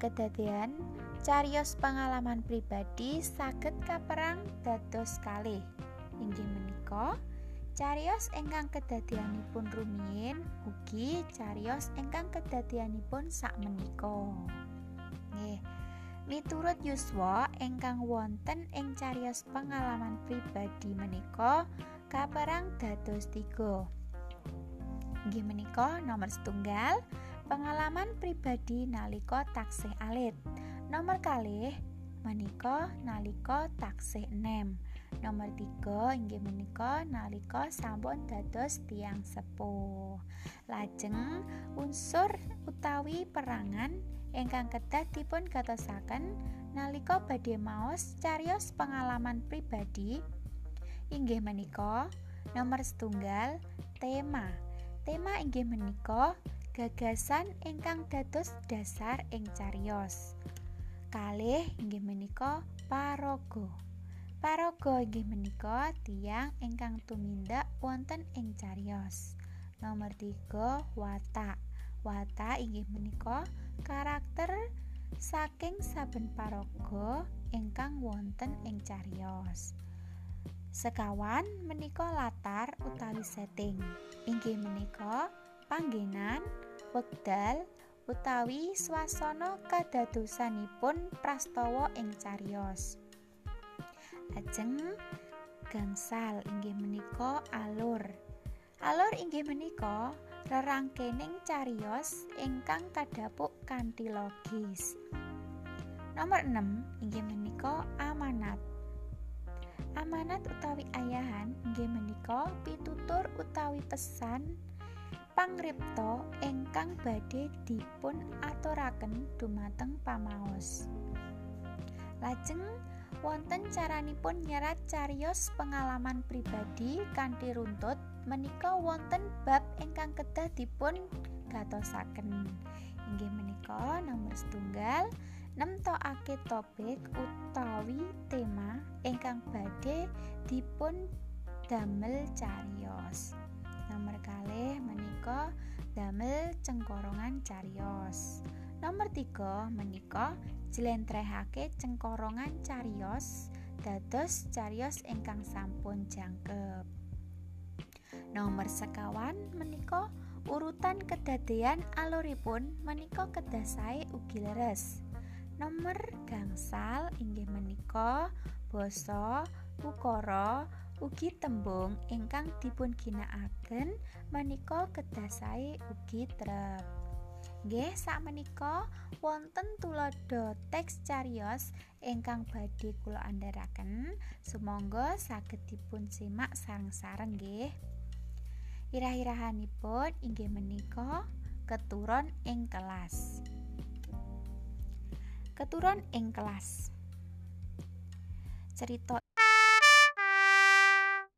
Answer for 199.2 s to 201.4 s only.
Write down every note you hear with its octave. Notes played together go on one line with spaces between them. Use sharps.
A4
D5
G4